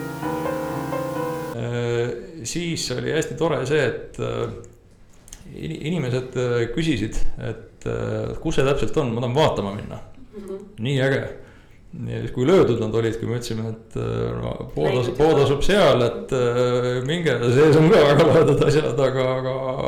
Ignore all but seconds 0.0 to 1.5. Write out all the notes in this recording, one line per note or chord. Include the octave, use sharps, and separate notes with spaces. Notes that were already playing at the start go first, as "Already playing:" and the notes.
Already playing: D#2 C#3 E3 A#4
D#2 B4
C5
C#3 E3
C5
D#2 B4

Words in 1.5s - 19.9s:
siis oli hästi tore see, et äh, inimesed äh, küsisid, et äh, kus see täpselt on, ma tahan vaatama minna mm. -hmm. nii äge ja siis, kui löödud nad olid, kui me ütlesime, et äh, no, pood asub, pood asub seal, et äh, minge, sees on ka väga lahedad asjad, aga, aga